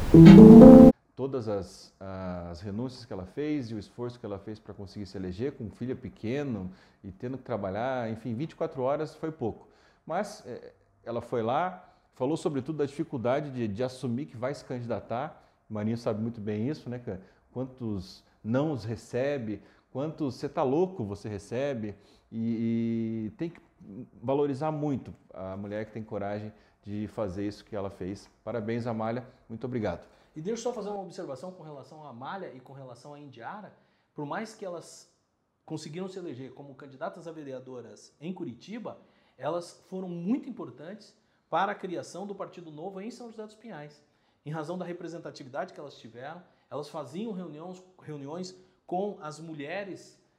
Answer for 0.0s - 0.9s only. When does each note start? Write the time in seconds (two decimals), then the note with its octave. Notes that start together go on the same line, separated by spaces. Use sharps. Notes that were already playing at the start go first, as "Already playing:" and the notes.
0.14 E3
0.26 G3
0.37 A3
0.50 A#3
0.61 C4